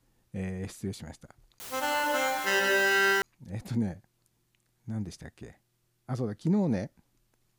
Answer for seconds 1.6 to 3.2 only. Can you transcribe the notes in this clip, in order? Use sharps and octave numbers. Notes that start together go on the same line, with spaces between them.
C4
D4
D4
C4
G3
G3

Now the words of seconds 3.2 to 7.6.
えっ、とね何でしたっけ？あそうだ昨日ね